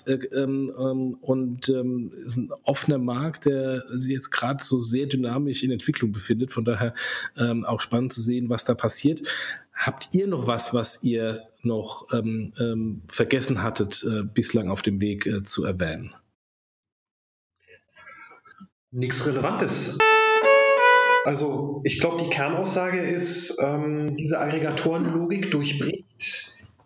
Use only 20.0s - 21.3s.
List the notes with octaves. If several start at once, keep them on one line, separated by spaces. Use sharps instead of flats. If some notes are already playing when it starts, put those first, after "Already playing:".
Already playing: A4
C#5
B4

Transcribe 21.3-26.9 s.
Also ich glaube, die Kernaussage ist, ähm, diese Aggregatorenlogik durchbricht